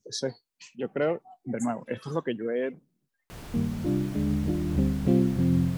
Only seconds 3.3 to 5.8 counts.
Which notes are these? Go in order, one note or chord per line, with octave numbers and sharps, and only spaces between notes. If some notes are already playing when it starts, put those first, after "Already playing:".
G2 D#3 G3 A#3
C3 G3 D4 F4
D#2 D3 G#3 D4
D#2 D#3 G3 D4 F4
D2 D3 G3 C4
C3 G3 C4 F4
F2 C3 F3 C4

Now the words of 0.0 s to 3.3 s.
Entonces, yo creo, de nuevo, esto es lo que yo he